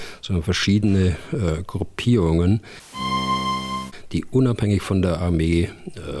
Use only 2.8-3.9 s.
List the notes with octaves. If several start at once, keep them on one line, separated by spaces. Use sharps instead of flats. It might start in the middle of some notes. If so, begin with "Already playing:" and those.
C2 C6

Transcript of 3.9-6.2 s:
die unabhängig von der Armee